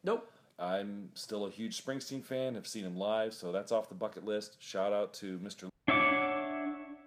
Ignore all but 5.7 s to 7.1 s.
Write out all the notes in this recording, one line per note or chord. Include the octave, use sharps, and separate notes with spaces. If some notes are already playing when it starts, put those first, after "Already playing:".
D4 C#5 E5 F#5 D6